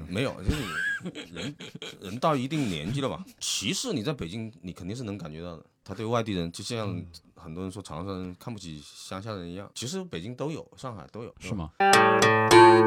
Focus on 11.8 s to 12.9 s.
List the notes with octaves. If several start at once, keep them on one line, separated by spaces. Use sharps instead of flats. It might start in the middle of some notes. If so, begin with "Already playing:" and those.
Already playing: G3
A2
A2
A2 F4